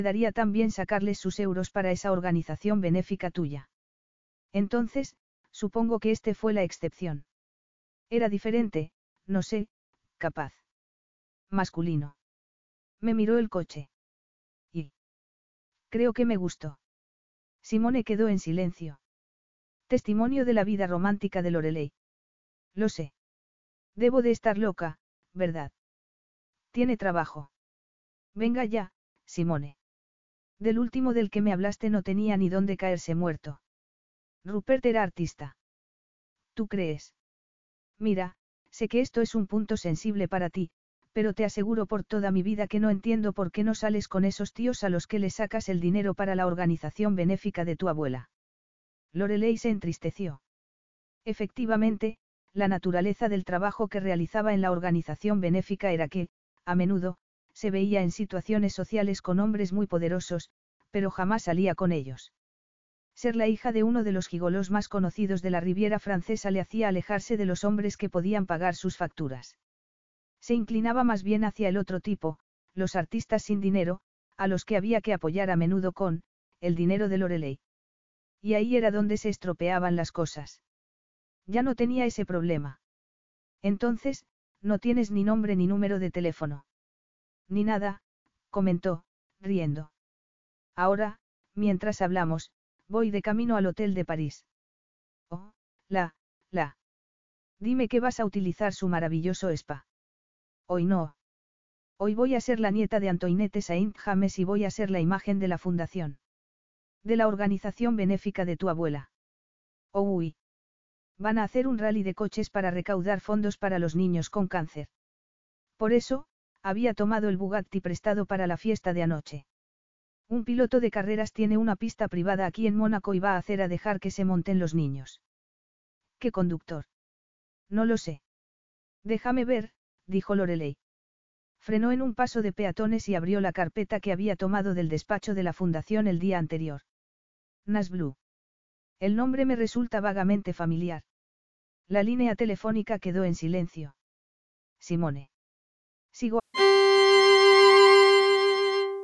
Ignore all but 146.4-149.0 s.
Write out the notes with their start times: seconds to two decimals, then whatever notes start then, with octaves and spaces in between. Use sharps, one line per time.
146.56 G4 C6